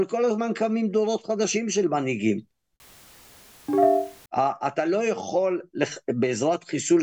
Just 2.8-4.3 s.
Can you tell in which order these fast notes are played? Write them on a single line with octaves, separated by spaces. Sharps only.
D4 G4 F5 E5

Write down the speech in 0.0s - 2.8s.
כל הזמן קמים דורות חדשים של מנהיגים.